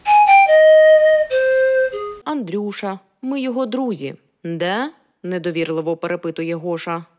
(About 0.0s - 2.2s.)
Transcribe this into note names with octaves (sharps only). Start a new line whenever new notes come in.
G#5
G5
D#5
C5
G#4